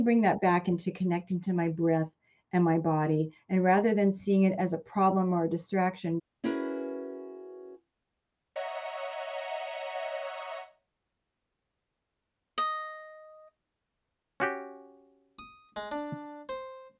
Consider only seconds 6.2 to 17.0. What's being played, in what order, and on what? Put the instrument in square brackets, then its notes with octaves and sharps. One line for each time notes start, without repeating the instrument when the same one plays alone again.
[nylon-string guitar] C#4 E4 F#4 G#4 A#4 B4
[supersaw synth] C#5 D#5 E5 F#5 A#5 C#6
[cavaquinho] D#5
[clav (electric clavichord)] C#4 F#4 G4
[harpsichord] D#6
G#3
D4
C5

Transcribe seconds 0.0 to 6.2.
bring that back into connecting to my breath and my body. And rather than seeing it as a problem or a distraction